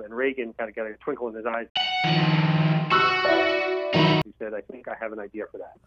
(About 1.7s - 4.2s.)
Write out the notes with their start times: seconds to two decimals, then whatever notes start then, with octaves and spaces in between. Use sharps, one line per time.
1.77 F#5
2.04 D#3 F3
2.91 F#4 C#6 E6 F#6
3.25 E4 D5
3.94 D#3 F#3 D#4 E4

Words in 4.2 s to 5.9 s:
He said, I think I have an idea for that.